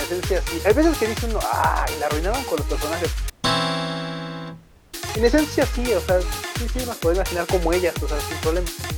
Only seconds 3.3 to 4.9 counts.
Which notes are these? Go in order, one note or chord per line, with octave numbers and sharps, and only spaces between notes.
E3 C4 C#4 E4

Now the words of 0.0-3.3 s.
esencia sí. Hay veces que dice uno, ay, la arruinaron con los personajes.